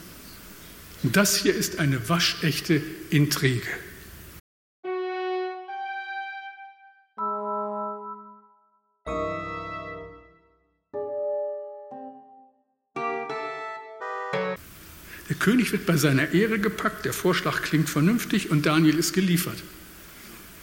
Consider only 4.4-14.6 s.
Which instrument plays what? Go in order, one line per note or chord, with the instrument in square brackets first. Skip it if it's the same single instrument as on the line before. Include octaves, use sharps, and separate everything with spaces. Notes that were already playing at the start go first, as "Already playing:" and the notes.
[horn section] F#4
G5
[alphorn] G#3 [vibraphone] B5 E6
[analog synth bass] B1 [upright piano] G2 E3 A#4 [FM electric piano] D#5 C#6 D#6 [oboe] E5
[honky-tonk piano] G#4 [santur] D5
[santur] C4
[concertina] A#3 [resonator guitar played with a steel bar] G4
[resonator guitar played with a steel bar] A4 [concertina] E5 A5
[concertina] G4 B4 D#5
[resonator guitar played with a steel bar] F#3 A4 C#5